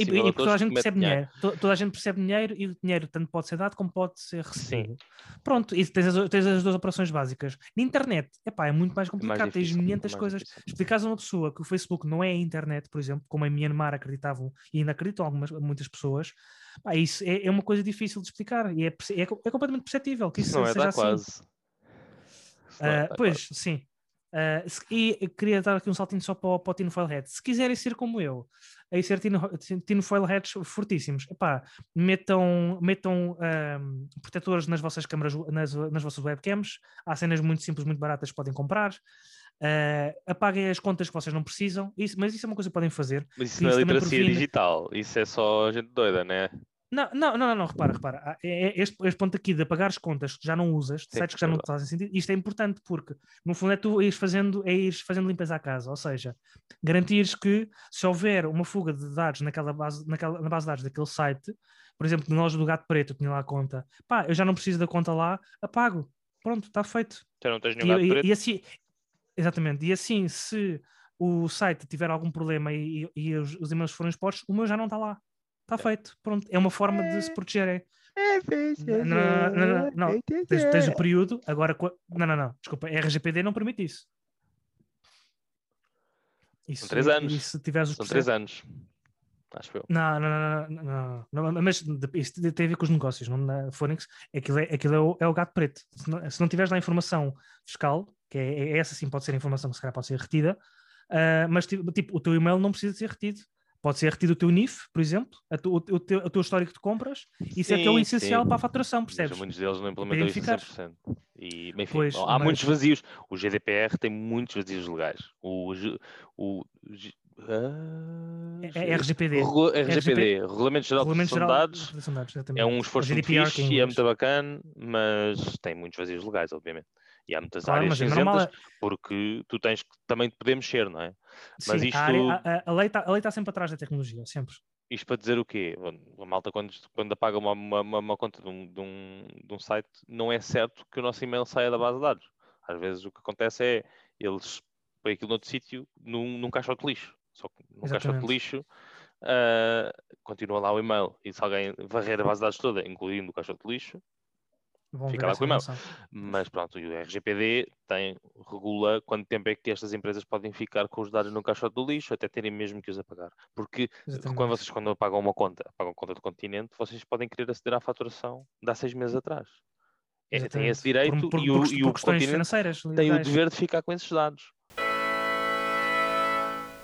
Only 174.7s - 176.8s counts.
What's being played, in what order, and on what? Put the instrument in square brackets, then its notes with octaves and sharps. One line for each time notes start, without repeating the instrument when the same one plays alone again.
[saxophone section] E3 A3 C#4 B4 E5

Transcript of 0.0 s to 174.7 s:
acessível e a porque todos toda a gente percebe dinheiro. To- Toda a gente percebe dinheiro e o dinheiro tanto pode ser dado como pode ser recebido. Pronto, e tens as, tens as duas operações básicas. Na internet, epá, é muito mais É mais complicado. tens difícil, é 500 mais coisas. difícil. Explicares a uma pessoa que o Facebook não é a internet, por exemplo, como em Myanmar acreditavam e ainda acreditam algumas, muitas pessoas, pá, isso é, é uma coisa difícil de explicar e é, é, é completamente perceptível que isso, Isso não é seja assim. quase. Ah, dar pois, sim. Uh, se- e queria dar aqui um saltinho só para o, para o Tinfoil Head. Se quiserem ser como eu, aí ser tino- Tinfoil Heads fortíssimos, epá, metam, metam ahm, protetores nas vossas câmaras, nas, nas vossas webcams. Há cenas muito simples, muito baratas que podem comprar. Uh, apaguem as contas que vocês não precisam, Isso- mas isso é uma coisa que podem fazer. Mas isso não é literacia previne- digital. Isso é só gente doida, né? Não, não, não, não, repara, repara. Ah, é- é Este, este ponto aqui de apagar as contas que já não usas, de sites que já é não verdade. fazem sentido, isto é importante porque, no fundo, é tu ires fazendo, é ires fazendo limpeza à casa, ou seja, garantires que se houver uma fuga de dados naquela base, naquela, na base de dados daquele site, por exemplo, nós do Gato Preto, eu tinha lá a conta, pá, eu já não preciso da conta lá, apago, pronto, está feito. Já não tens nenhum E, gato e- preto. e assim, exatamente, e assim, se o site tiver algum problema e, e- e os, os e-mails forem expostos, o meu já não está lá. Está feito, pronto. É uma forma de se proteger. é. Não, não, não, não, não. Tens, tens o período, agora. Não, não, não. Desculpa, a RGPD não permite isso. Isso- três anos. Se tiveres São três anos. Acho eu. Não, não, não, não, não, mas isso tem a ver com os negócios, não na Phoenix, aquilo, é, aquilo é, o, é o gato preto. Se não, se não tiveres lá informação fiscal, que é, é essa sim pode ser a informação que se calhar pode ser retida, ah, mas tipo, tipo, o teu e-mail não precisa ser retido. Pode ser retido o teu NIF, por exemplo, tu- o, teu, o teu histórico de compras, isso é que é o Sim, essencial sim. para a faturação, Mas percebes? muitos deles não implementam isso a identificar. 100%. E, enfim, Pois, há mas- muitos vazios. O GDPR tem muitos vazios legais. O, o, ah, É, é RGPD. Regula- RGPD, Regulamento Geral de Regulamento de Dados, de Dados, é um esforço muito que é fixe e é muito bacana, mas tem muitos vazios legais, obviamente. E há muitas Claro, áreas mas é cinzentas, normal. porque tu tens que também te poder mexer, não é? Mas Sim, isto- a, área- a- a- lei está tá sempre atrás da tecnologia, sempre. Isto para dizer o quê? A malta, quando, quando apaga uma, uma, uma- conta de um, de, um, de um site, não é certo que o nosso e-mail saia da base de dados. Às vezes o que acontece é eles põem aquilo noutro sítio num, num caixote de lixo. Só que num caixote de lixo ah, continua lá o e-mail. E se alguém varrer a base de dados toda, incluindo o caixote de lixo, Vão Fica lá com o e-mail. mas pronto, e o RGPD tem, regula quanto tempo é que estas empresas podem ficar com os dados no caixote do lixo, até terem mesmo que os apagar. Porque Exatamente. quando vocês quando apagam uma conta, apagam a conta do continente, vocês podem querer aceder à faturação de há seis meses atrás. É, tem esse direito Por- por- e o, por- e o continente financeiras. tem o dever de ficar com esses dados